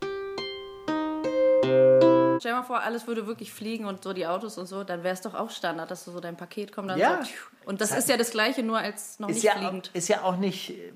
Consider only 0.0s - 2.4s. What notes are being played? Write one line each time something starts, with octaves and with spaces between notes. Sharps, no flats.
G4
C6
D#4
C5
C3
E4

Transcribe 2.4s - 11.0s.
Stell dir mal vor, alles würde wirklich fliegen und so die Autos und so, dann wäre es doch auch Standard, dass du so dein Paket kommt dann Ja. so. Und das ist ja das Gleiche, nur als noch ist nicht ja, fliegend. ist ja auch nicht,